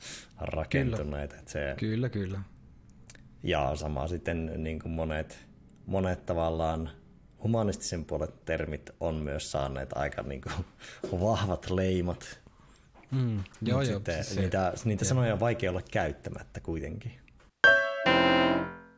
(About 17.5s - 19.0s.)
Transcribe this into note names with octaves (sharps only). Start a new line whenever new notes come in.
C#5 E5 G6
F1 C4 C#4 D#4 E4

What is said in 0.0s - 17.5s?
rakentuneet. Kyllä, että se, kyllä. kyllä. Ja sama sitten niin kuin monet, monet tavallaan humanistisen puolen termit on myös saaneet aika niin kuin vahvat leimat. Mm, joo, joo, sitten se, niitä, niitä sanoja on vaikea olla käyttämättä kuitenkin.